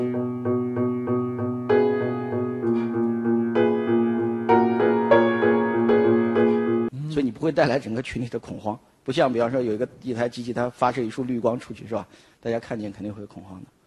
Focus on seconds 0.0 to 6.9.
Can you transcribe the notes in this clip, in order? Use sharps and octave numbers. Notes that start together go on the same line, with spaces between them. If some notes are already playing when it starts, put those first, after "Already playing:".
Already playing: B2
B2
B2
B2
B2
B2
B2 G#4 B4
B2
B2
A#2
A#2
A#2
A#2 G#4 B4
A#2
A#2
A#2 F#4 A#4
A#2 G#4 B4
A#2 A#4 C#5
A#2 G#4 B4
A#2
G#4 B4
A#2
A#2 G#4 B4
A#2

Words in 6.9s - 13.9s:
所以你不会带来整个群体的恐慌。不像比方说有一个一台机器，它发射一束绿光出去，是吧？大家看见肯定会恐慌的。